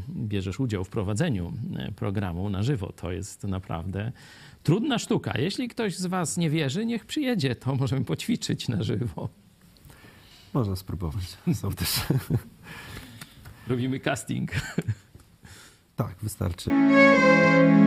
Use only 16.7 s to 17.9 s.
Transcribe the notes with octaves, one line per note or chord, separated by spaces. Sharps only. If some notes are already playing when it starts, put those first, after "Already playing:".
Already playing: E3 A3 C#4
C#5
E3 G#3 C#4 C5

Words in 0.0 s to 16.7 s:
bierzesz udział w prowadzeniu programu na żywo. To jest naprawdę trudna sztuka. Jeśli ktoś z Was nie wierzy, niech przyjedzie, to możemy poćwiczyć na żywo. Można spróbować. Są też. Robimy casting. tak, wystarczy.